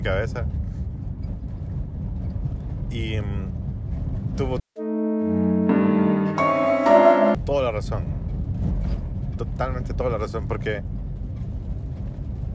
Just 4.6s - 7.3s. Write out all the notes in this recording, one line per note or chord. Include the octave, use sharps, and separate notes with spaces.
A3 D#4
F#2
G2 D#3
C4 C#4 D#4 E5 C#6
G#3 D4 F4 A#5